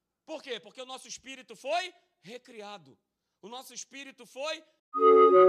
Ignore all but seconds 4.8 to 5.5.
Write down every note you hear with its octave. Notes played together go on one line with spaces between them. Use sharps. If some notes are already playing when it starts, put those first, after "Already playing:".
C#4 F#4 A4 D#6
F#4 C#5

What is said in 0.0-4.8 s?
Por quê? Porque o nosso espírito foi recriado. O nosso espírito foi